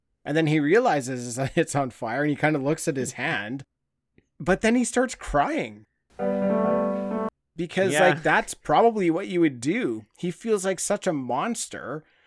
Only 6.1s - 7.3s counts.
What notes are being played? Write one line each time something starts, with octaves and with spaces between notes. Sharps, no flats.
G3 B3
G3
A3
G3 B3
A3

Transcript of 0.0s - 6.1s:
and then he realizes that it's on fire and he kind of looks at his hand, but then he starts crying